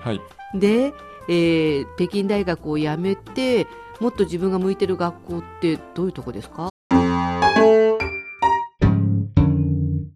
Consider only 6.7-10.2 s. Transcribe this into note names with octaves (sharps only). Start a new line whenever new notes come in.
F2
G#5
A3
D7
A#5
G#2 C#3 F3 G3
F2 D3 D#3 C#4